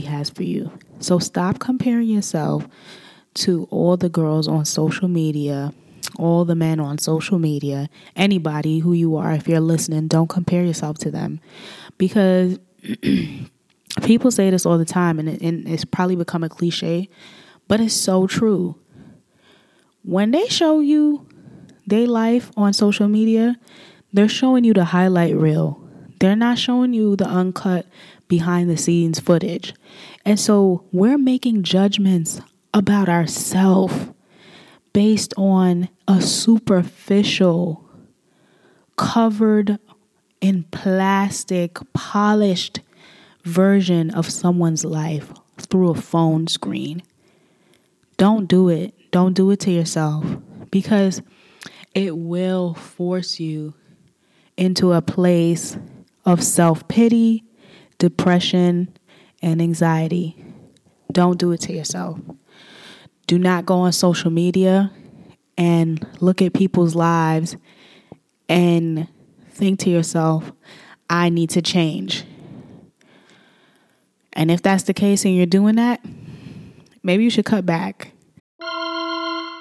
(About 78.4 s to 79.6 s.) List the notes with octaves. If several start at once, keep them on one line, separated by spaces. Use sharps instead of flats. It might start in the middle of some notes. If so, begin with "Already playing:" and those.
E4 C6 F6